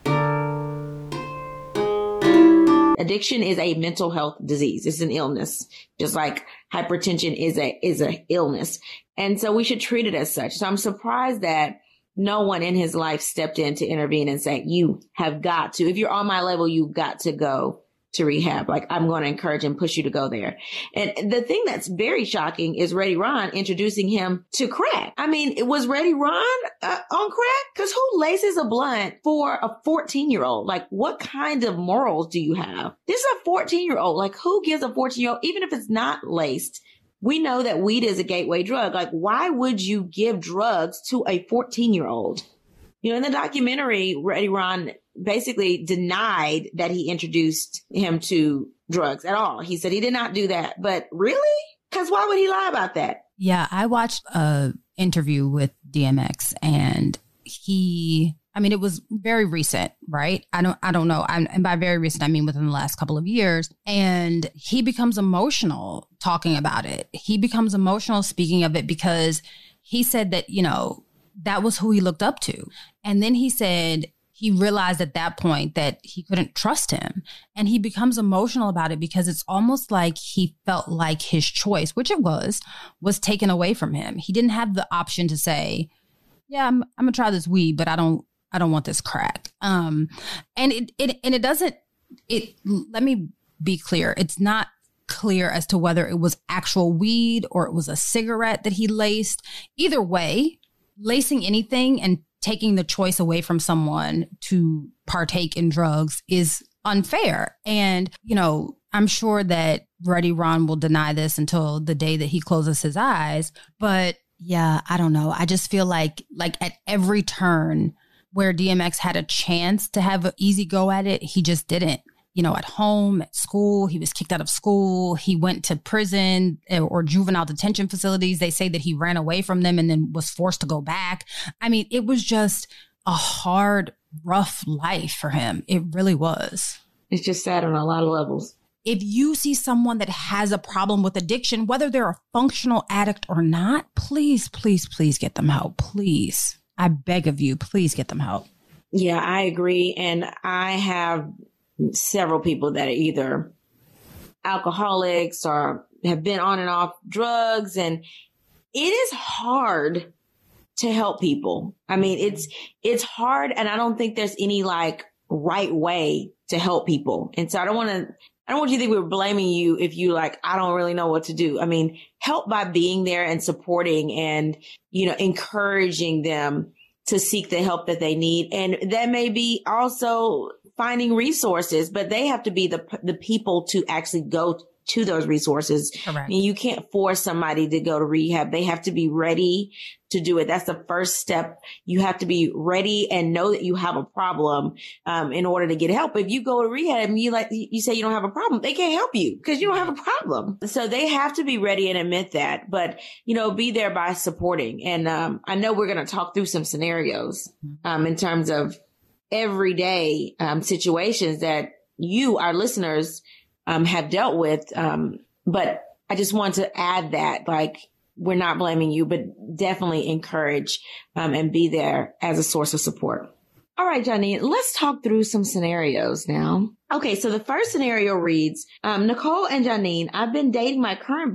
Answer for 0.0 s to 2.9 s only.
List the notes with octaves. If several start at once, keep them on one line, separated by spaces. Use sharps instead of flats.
D3 A#4
C5
G#3
G3 E4 F4 C#5
E4
D4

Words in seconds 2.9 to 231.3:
Addiction is a mental health disease. It's an illness, just like hypertension is a, is a illness. And so we should treat it as such. So I'm surprised that no one in his life stepped in to intervene and say, you have got to, if you're on my level, you've got to go to rehab. Like I'm going to encourage and push you to go there. And the thing that's very shocking is Ready Ron introducing him to crack. I mean, it was Ready Ron uh, on crack? Cause who laces a blunt for a 14 year old? Like what kind of morals do you have? This is a 14 year old. Like who gives a 14 year old, even if it's not laced? We know that weed is a gateway drug. Like why would you give drugs to a 14 year old? You know, in the documentary, Ready Ron basically denied that he introduced him to drugs at all. He said he did not do that. But really? Cause why would he lie about that? Yeah, I watched a interview with DMX and he I mean, it was very recent, right? I don't, I don't know. I'm, and by very recent, I mean within the last couple of years. And he becomes emotional talking about it. He becomes emotional speaking of it because he said that, you know, that was who he looked up to. And then he said he realized at that point that he couldn't trust him. And he becomes emotional about it because it's almost like he felt like his choice, which it was, was taken away from him. He didn't have the option to say, yeah, I'm, I'm gonna try this weed, but I don't, I don't want this crack. Um, and it, it, and it doesn't, it, let me be clear. It's not clear as to whether it was actual weed or it was a cigarette that he laced. Either way, lacing anything and taking the choice away from someone to partake in drugs is unfair. And, you know, I'm sure that Ready Ron will deny this until the day that he closes his eyes. But yeah, I don't know. I just feel like, like at every turn where DMX had a chance to have an easy go at it, he just didn't you know, at home, at school. He was kicked out of school. He went to prison eh, or juvenile detention facilities. They say that he ran away from them and then was forced to go back. I mean, it was just a hard, rough life for him. It really was. It's just sad on a lot of levels. If you see someone that has a problem with addiction, whether they're a functional addict or not, please, please, please get them help. Please. I beg of you, please get them help. Yeah, I agree. And I have several people that are either alcoholics or have been on and off drugs. And it is hard to help people. I mean, it's, it's hard. And I don't think there's any like right way to help people. And so I don't want to, I don't want you to think we're blaming you if you like, I don't really know what to do. I mean, help by being there and supporting and, you know, encouraging them to seek the help that they need. And that may be also finding resources, but they have to be the, the people to actually go to those resources. Correct. And you can't force somebody to go to rehab. They have to be ready to do it. That's the first step. You have to be ready and know that you have a problem, um, in order to get help. If you go to rehab and you like, you say you don't have a problem, they can't help you because you don't have a problem. So they have to be ready and admit that, but you know, be there by supporting. And, um, I know we're going to talk through some scenarios, um, in terms of everyday um, situations that you, our listeners, um, have dealt with. Um, but I just want to add that, like, we're not blaming you, but definitely encourage um, and be there as a source of support. All right, Johnny, let's talk through some scenarios now. Okay, so the first scenario reads, um, Nicole and Janine, I've been dating my current